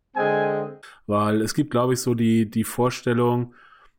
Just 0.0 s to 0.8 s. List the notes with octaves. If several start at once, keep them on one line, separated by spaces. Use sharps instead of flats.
D3 G#3 C4 G#5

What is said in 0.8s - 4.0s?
Weil es gibt, glaube ich, so die, die Vorstellung,